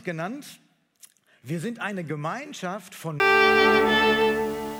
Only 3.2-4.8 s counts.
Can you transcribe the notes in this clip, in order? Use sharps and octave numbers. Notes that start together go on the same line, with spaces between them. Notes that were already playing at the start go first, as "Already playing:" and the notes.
Already playing: D2 D3 A3 G4
A4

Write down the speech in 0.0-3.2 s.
genannt, wir sind eine Gemeinschaft von